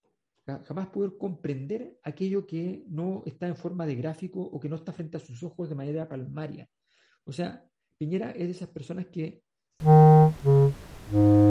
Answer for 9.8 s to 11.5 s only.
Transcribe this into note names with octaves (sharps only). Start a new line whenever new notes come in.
D#3
C#3
G#2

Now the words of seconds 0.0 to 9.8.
ja- jamás poder comprender aquello que no está en forma de gráfico o que no está frente a sus ojos de manera palmaria. O sea, Piñera es de esas personas que,